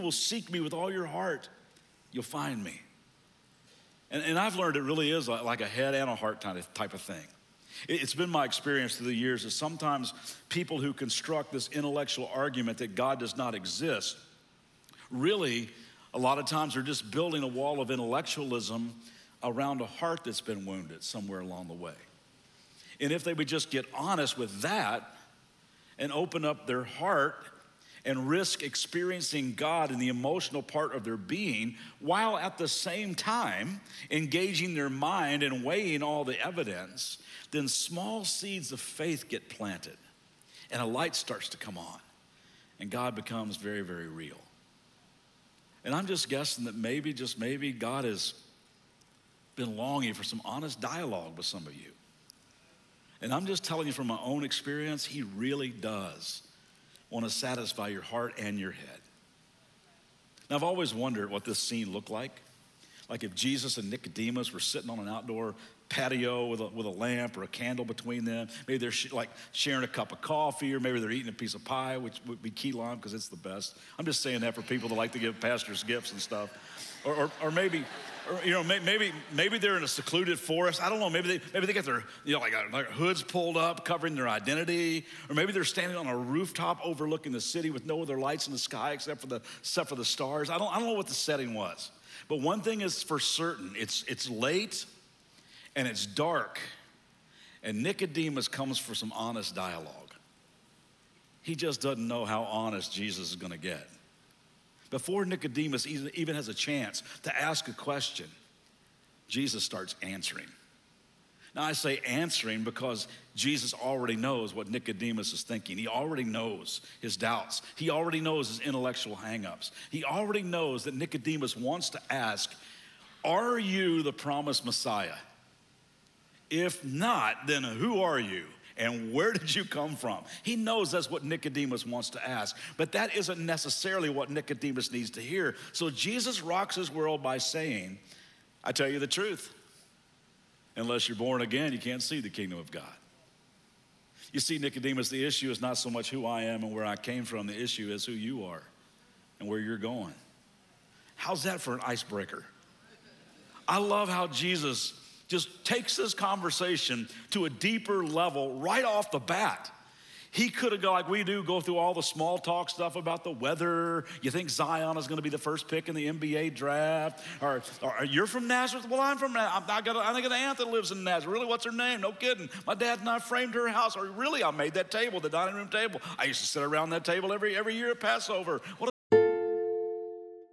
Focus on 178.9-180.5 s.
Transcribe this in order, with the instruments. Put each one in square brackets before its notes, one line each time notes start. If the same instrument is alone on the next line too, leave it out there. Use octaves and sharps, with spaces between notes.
[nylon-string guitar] F4 A4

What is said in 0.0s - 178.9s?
will seek me with all your heart, you'll find me. And, and I've learned it really is like a head and a heart type of thing. It's been my experience through the years that sometimes people who construct this intellectual argument that God does not exist really a lot of times they're just building a wall of intellectualism around a heart that's been wounded somewhere along the way. And if they would just get honest with that and open up their heart and risk experiencing God in the emotional part of their being, while at the same time engaging their mind and weighing all the evidence, then small seeds of faith get planted and a light starts to come on, and God becomes very, very real. And I'm just guessing that maybe, just maybe, God has been longing for some honest dialogue with some of you. And I'm just telling you from my own experience, He really does want to satisfy your heart and your head. Now, I've always wondered what this scene looked like. Like if Jesus and Nicodemus were sitting on an outdoor patio with a, with a lamp or a candle between them. Maybe they're sh- like sharing a cup of coffee, or maybe they're eating a piece of pie, which would be key lime because it's the best. I'm just saying that for people that like to give pastors gifts and stuff. Or, or, or maybe, or, you know, maybe, maybe they're in a secluded forest. I don't know. Maybe they, maybe they got their, you know, like, uh, like hoods pulled up, covering their identity. Or maybe they're standing on a rooftop overlooking the city with no other lights in the sky except for the, except for the stars. I don't, I don't know what the setting was. But one thing is for certain it's, it's late and it's dark, and Nicodemus comes for some honest dialogue. He just doesn't know how honest Jesus is going to get. Before Nicodemus even has a chance to ask a question, Jesus starts answering. Now, I say answering because Jesus already knows what Nicodemus is thinking. He already knows his doubts. He already knows his intellectual hangups. He already knows that Nicodemus wants to ask, Are you the promised Messiah? If not, then who are you? And where did you come from? He knows that's what Nicodemus wants to ask, but that isn't necessarily what Nicodemus needs to hear. So Jesus rocks his world by saying, I tell you the truth. Unless you're born again, you can't see the kingdom of God. You see, Nicodemus, the issue is not so much who I am and where I came from, the issue is who you are and where you're going. How's that for an icebreaker? I love how Jesus just takes this conversation to a deeper level right off the bat. He could have like we do, go through all the small talk stuff about the weather. You think Zion is going to be the first pick in the NBA draft? Or, or you're from Nazareth? Well, I'm from Nazareth. I, got a, I think an aunt that lives in Nazareth. Really, what's her name? No kidding. My dad and I framed her house. Or really, I made that table, the dining room table. I used to sit around that table every, every year at Passover. What